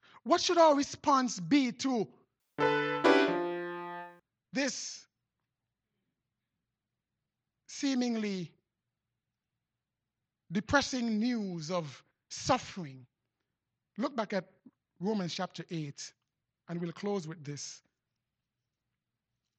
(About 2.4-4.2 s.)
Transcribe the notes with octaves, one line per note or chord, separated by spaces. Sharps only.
D3 A4 B4
C#4 D4 E4 F#4 G4 B4
F3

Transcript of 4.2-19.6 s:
this seemingly depressing news of suffering? Look back at Romans chapter 8, and we'll close with this.